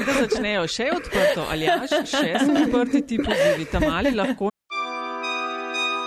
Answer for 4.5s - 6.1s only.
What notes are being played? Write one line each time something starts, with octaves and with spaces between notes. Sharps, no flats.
B3 E4 G4 D6
D#6
D#6